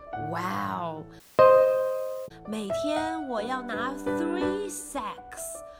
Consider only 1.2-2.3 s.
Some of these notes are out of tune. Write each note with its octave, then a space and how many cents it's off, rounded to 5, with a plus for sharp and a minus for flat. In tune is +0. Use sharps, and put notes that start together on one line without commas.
C5 +0 D#5 +0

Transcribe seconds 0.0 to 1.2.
Wow！